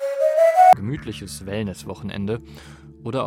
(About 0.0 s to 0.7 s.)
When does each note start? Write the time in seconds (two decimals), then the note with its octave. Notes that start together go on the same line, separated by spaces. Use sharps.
0.01 C#5
0.20 D#5
0.37 E5
0.56 F#5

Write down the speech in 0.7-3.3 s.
gemütliches Wellness-Wochenende oder